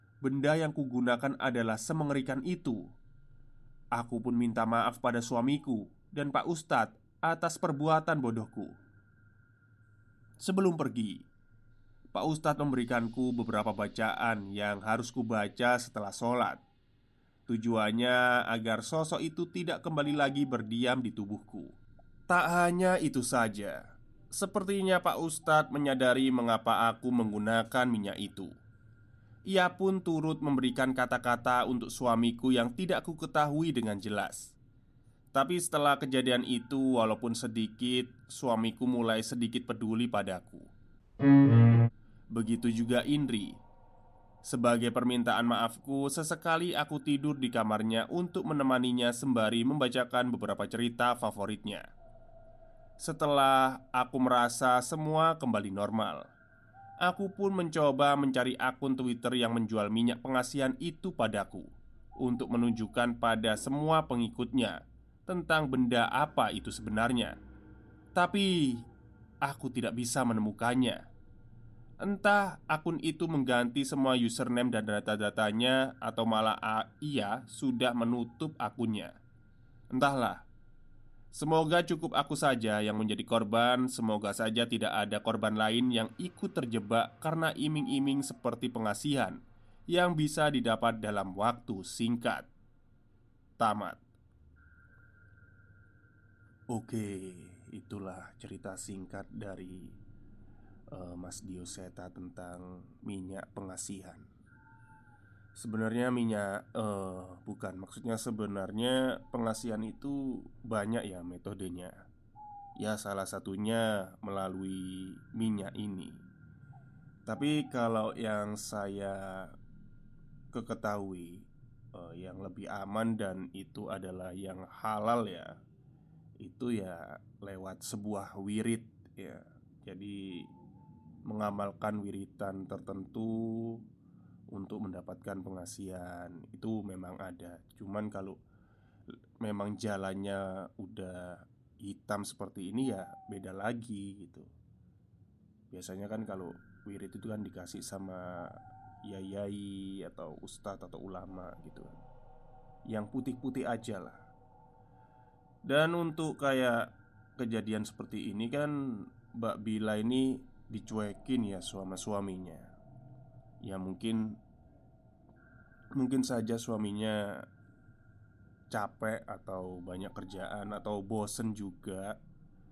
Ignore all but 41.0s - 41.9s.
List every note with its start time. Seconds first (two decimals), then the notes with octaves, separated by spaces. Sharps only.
41.20 C#3
41.49 A#2